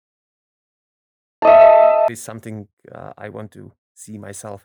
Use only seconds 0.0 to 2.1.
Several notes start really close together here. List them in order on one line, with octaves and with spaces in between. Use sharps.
A5 D#5 E5